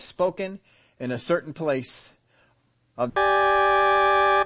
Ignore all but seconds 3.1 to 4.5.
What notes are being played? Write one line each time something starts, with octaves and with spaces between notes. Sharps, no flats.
G4 D5 G#5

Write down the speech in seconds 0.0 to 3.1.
spoken in a certain place of